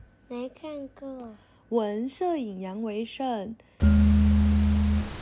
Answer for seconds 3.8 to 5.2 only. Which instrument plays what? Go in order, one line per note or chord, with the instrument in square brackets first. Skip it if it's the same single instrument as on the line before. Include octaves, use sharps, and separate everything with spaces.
[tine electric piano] D#2 G#3